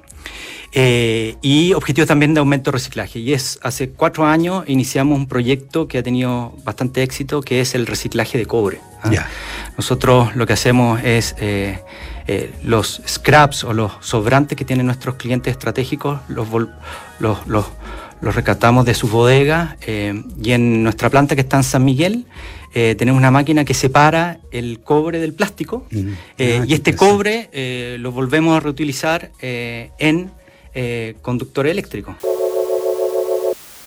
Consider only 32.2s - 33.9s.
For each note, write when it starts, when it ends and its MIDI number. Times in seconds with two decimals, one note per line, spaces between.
32.23 33.53 66
32.23 33.53 69
32.23 33.53 72
32.23 33.53 73
32.23 33.53 76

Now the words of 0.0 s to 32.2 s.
Eh, y objetivos también de aumento de reciclaje. Y es, hace cuatro años iniciamos un proyecto que ha tenido bastante éxito, que es el reciclaje de cobre. ¿ah? Nosotros lo que hacemos es eh, eh, los scraps o los sobrantes que tienen nuestros clientes estratégicos, los, los, los, los rescatamos de sus bodegas y en nuestra planta que está en San Miguel, eh, tenemos una máquina que separa el cobre del plástico mm. eh, ah, y este cobre eh, lo volvemos a reutilizar en conductor eléctrico.